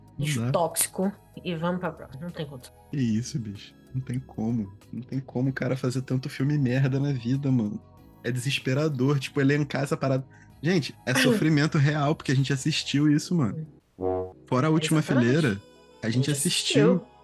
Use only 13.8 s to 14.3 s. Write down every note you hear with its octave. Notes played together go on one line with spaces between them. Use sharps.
F#2